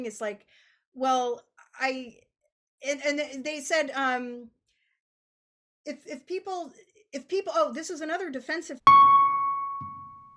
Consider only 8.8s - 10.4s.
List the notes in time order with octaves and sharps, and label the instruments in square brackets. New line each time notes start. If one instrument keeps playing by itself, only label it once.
[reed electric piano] C#6